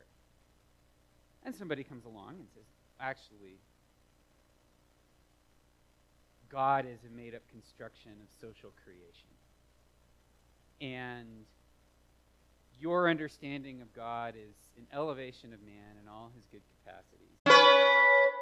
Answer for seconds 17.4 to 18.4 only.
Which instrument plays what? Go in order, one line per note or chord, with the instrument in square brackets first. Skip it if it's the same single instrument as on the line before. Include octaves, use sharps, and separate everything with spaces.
[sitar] C#4 B4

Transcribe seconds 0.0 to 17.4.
earth. And somebody comes along and says, actually, God is a made up construction of social creation. And your understanding of God is an elevation of man and all his good capacities.